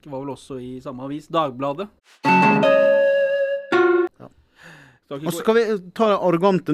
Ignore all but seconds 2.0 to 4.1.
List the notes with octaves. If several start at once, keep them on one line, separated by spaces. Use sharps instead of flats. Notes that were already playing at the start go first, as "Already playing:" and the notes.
C#3 F#3 A5
D#2 C#3 G#3
C#5 D#5
F4 F#4